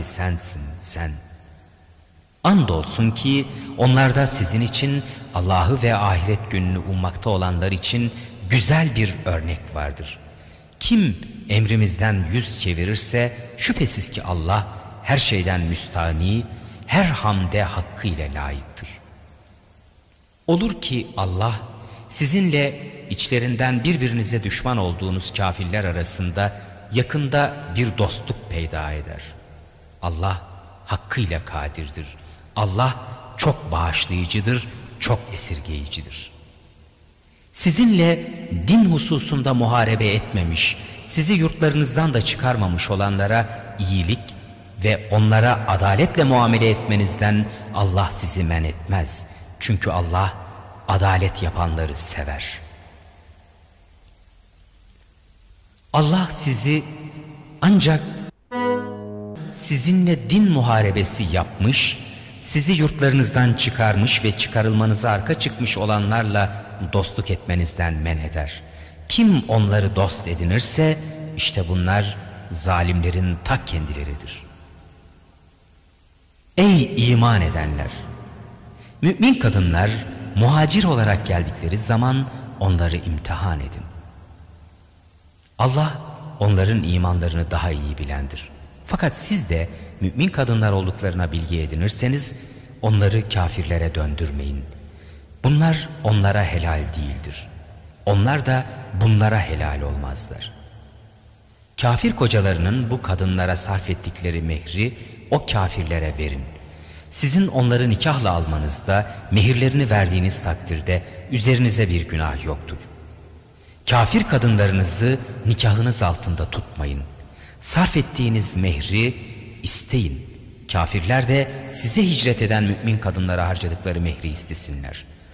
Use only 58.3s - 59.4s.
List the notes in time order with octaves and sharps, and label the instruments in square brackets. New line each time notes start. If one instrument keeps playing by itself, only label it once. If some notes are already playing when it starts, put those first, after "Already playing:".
[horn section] G#2 G#3 B3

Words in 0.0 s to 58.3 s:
sensin sen. Andolsun ki onlarda sizin için Allah'ı ve ahiret gününü ummakta olanlar için güzel bir örnek vardır. Kim emrimizden yüz çevirirse şüphesiz ki Allah her şeyden müstani, her hamde hakkı ile layıktır. Olur ki Allah sizinle içlerinden birbirinize düşman olduğunuz kafirler arasında yakında bir dostluk peyda eder. Allah hakkıyla kadirdir. Allah çok bağışlayıcıdır, çok esirgeyicidir. Sizinle din hususunda muharebe etmemiş, sizi yurtlarınızdan da çıkarmamış olanlara iyilik ve onlara adaletle muamele etmenizden Allah sizi men etmez. Çünkü Allah adalet yapanları sever. Allah sizi ancak